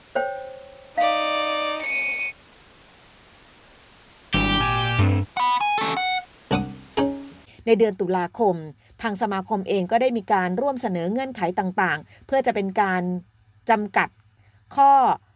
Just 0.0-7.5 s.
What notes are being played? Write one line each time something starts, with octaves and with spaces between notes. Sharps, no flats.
C5 C#5 G5
D#4 D5 F5
C#7 D#7
G#1 G3 D4 E4 G4
A#2 G#5
G2 A3 C4
F#5 B5
G#5
C#4 A4
F#5
C2 D4 F#5 D6 D#6
C#4 D#4 G#4